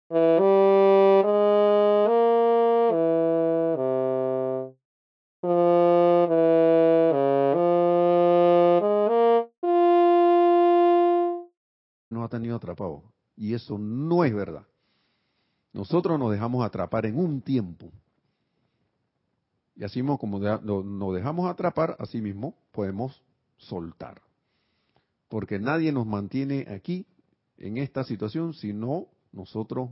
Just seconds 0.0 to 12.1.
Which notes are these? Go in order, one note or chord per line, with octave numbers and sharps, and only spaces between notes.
E3
G3
G#3
A#3
E3
C3
F3
E3
C#3
F3
G#3
A#3
F4